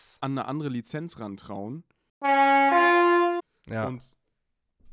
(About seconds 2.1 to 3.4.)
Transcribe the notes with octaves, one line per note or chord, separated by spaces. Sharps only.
C#4
F4